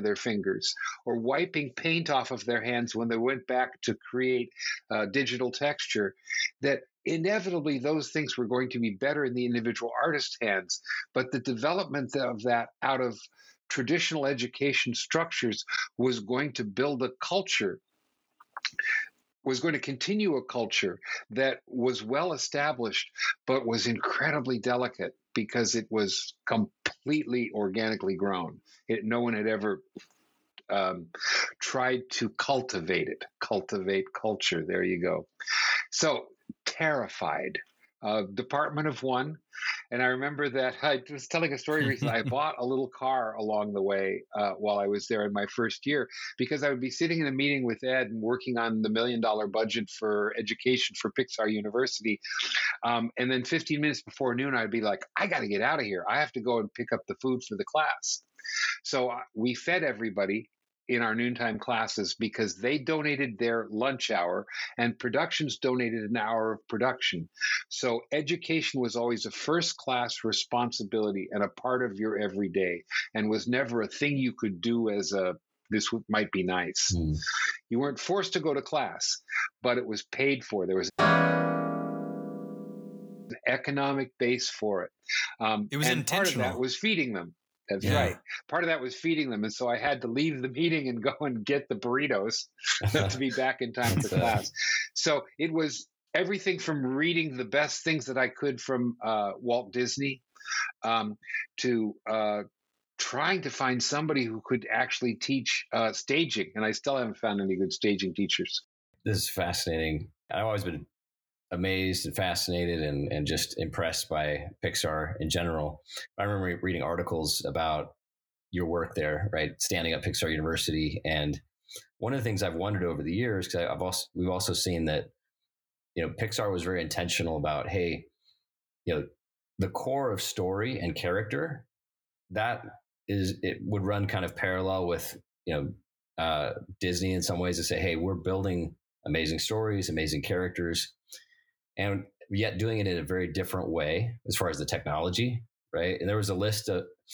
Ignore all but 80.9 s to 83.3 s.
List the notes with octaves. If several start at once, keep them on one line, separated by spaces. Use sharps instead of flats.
E3 G3 G#3 A#3 B3 C#4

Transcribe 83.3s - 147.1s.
an economic base for it. Um, it was and intentional. Part of that was feeding them. That's yeah. right. Part of that was feeding them. And so I had to leave the meeting and go and get the burritos to be back in time for class. So it was everything from reading the best things that I could from uh, Walt Disney um, to uh, trying to find somebody who could actually teach uh, staging. And I still haven't found any good staging teachers. This is fascinating. I've always been amazed and fascinated and, and just impressed by Pixar in general. I remember reading articles about your work there, right? Standing up Pixar University. And one of the things I've wondered over the years, because I've also, we've also seen that, you know, Pixar was very intentional about, hey, you know, the core of story and character that is, it would run kind of parallel with, you know, uh, Disney in some ways to say, hey, we're building amazing stories, amazing characters and yet doing it in a very different way as far as the technology, right? And there was a list of,